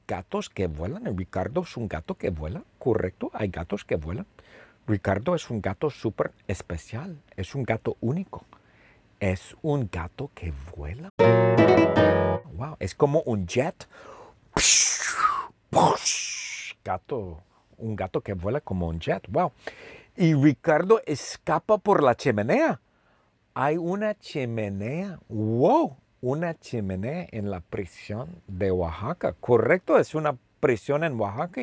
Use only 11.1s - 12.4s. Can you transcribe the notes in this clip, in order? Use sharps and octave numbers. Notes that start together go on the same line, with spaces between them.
A#2 F#3 A#4
F#2 E3 G#3 E4
F#4
E4
F#2 E3 G#3 D#4